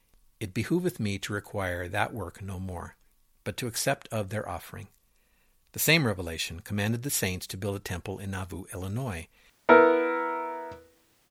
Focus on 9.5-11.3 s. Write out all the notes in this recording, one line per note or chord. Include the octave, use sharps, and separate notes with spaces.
B3 E4 A#4